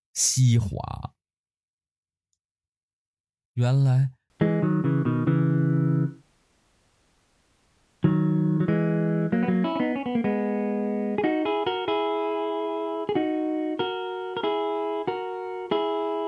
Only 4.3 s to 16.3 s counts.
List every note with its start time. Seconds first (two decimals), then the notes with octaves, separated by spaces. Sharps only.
4.41 E3 G#3
4.62 D#3 F#3
4.84 C#3 E3
5.05 B2 D#3
5.27 C#3 E3
8.04 D#3 F#3
8.60 F#3
8.68 E3 G#3
9.32 F#3 A#3
9.43 B3
9.48 F#3 A#3
9.64 C#4 E4
9.76 C#4
9.80 B3 D#4
9.96 C#4
10.06 B3
10.15 A#3
10.24 G#3 B3
11.18 G#4
11.24 D#4 F#4
11.45 E4 G#4
11.66 F#4 A#4
11.88 E4 G#4
13.09 G#4
13.15 D#4 F#4
13.79 F#4 A#4
14.37 A#4
14.43 E4 G#4
15.07 F#4 A#4
15.71 E4 G#4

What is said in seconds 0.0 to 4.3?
西划。原来。